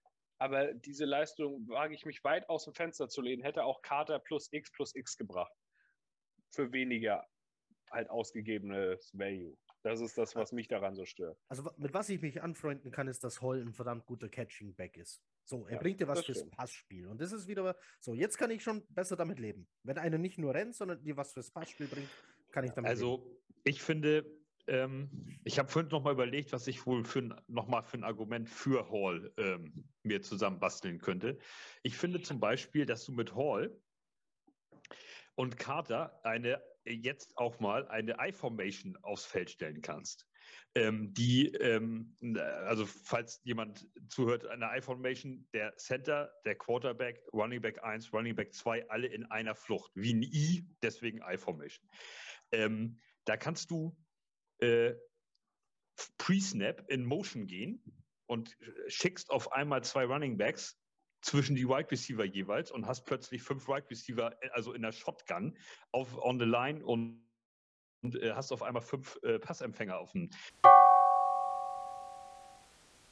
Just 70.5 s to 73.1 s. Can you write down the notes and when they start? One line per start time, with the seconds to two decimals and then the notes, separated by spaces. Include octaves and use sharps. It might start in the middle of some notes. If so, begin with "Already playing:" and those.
70.64 C#5 F#5 G5 C#6 D6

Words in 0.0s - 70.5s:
Aber diese Leistung wage ich mich weit aus dem Fenster zu lehnen, hätte auch Carter plus X plus X gebracht. Für weniger halt ausgegebenes Value. Das ist das, was mich daran so stört. Also mit was ich mich anfreunden kann, ist, dass Hall ein verdammt guter Catching Back ist. So, er Ja, bringt dir was fürs stimmt. Passspiel. Und das ist wieder so, jetzt kann ich schon besser damit leben. Wenn einer nicht nur rennt, sondern dir was fürs Passspiel bringt, kann ich damit leben. Also, ich finde, ähm, ich habe vorhin nochmal überlegt, was ich wohl für ein, noch mal für ein Argument für Hall ähm, mir zusammenbasteln könnte. Ich finde zum Beispiel, dass du mit Hall und Carter eine jetzt auch mal eine I-Formation aufs Feld stellen kannst. Ähm, die, ähm, also falls jemand zuhört, eine I-Formation, der Center, der Quarterback, Running Back 1, Running Back 2, alle in einer Flucht, wie ein I, deswegen I-Formation. Ähm, da kannst du äh, Pre-Snap in Motion gehen und schickst auf einmal zwei Running Backs zwischen die Wide Receiver jeweils und hast plötzlich fünf Wide Receiver, also in der Shotgun, auf on the line und, und äh, hast auf einmal fünf äh, Passempfänger auf dem,